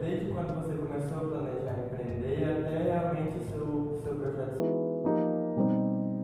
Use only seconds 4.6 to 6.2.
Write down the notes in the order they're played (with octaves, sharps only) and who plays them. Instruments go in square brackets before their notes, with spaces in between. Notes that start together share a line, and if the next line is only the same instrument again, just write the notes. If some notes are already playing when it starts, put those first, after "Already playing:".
Already playing: [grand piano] E3 G#3 B3 D#4 F#4
F3 A#3 D#4 G4
B2 G3 C4 D#4